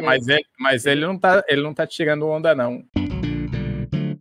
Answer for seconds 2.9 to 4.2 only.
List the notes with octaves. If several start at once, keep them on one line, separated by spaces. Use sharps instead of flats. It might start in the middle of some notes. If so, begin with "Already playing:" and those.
F#2 B3 D4
G#1 C#2 F#3
A#1 A#2 D3 D4
B1 A#2 D3 G3
D3 F3 F#3 A3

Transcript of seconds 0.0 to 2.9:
mas, ele, mas ele não tá, ele não tá tirando onda, não.